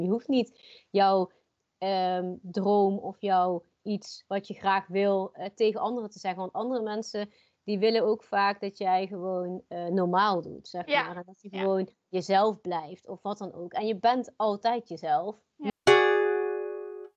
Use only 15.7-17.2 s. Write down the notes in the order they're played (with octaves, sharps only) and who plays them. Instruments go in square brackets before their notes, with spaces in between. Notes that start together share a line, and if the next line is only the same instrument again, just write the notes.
[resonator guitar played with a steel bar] F#4 G#4 D5